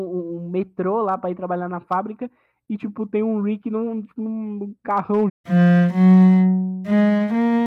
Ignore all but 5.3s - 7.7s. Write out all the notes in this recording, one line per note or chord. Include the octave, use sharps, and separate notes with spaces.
F3
F#3
G#3
A#3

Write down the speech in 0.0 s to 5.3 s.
um, um metrô lá pra ir trabalhar na fábrica e tipo tem um Rick num, num carrão